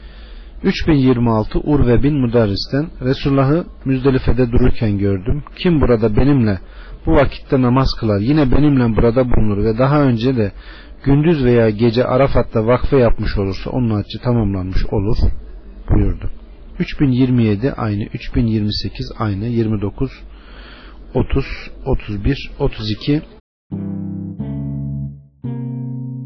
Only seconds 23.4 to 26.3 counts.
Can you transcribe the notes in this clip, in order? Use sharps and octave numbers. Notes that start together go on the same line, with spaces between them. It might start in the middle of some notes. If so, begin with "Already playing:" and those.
G2 E3 G3
C#2 A3 C#4
C3 A#3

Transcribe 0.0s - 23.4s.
3026 Urve bin Mudarris'ten Resulullah'ı Müzdelife'de dururken gördüm. Kim burada benimle bu vakitte namaz kılar yine benimle burada bulunur ve daha önce de gündüz veya gece Arafat'ta vakfe yapmış olursa onun haccı tamamlanmış olur buyurdu. 3027 aynı 3028 aynı 29 30 31 32